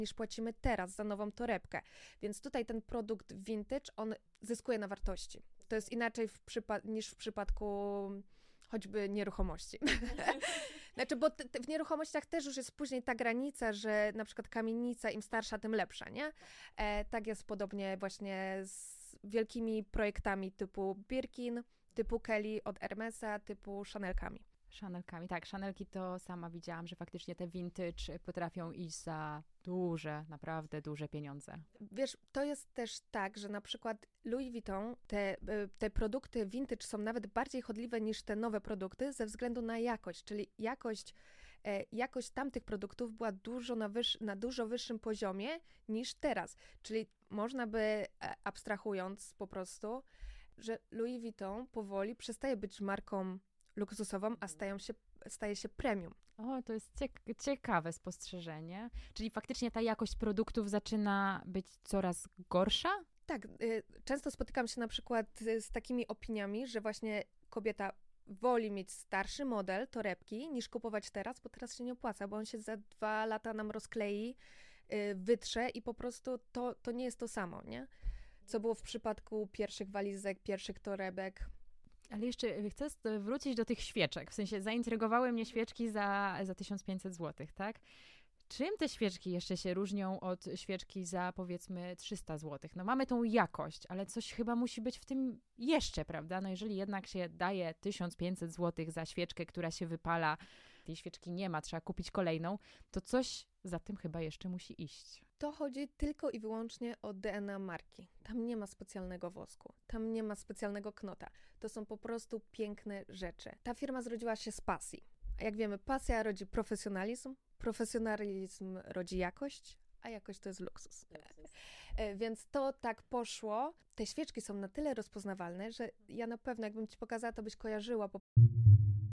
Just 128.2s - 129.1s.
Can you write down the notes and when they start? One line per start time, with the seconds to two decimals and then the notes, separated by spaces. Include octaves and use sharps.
128.37 A#2
128.66 G#2